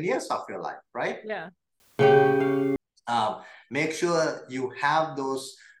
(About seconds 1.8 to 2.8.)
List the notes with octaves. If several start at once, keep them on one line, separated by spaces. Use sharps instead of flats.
C#3 C#4 G4
F5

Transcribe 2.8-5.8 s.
Um, make sure you have those